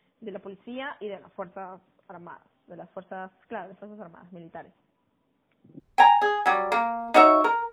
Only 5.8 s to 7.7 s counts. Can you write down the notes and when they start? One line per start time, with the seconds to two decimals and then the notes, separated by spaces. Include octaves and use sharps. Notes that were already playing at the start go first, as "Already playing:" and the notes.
5.98 G5 G#5 A#5
6.22 G#4
6.46 F#3 G3
6.72 A#3
7.14 D#4 F#4 C#5 E5
7.44 A#4